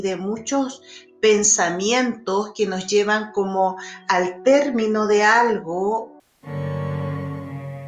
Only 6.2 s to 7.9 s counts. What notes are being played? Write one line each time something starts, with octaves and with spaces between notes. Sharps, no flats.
G2 D3 F#3 A#3 C#4 C#6
C#3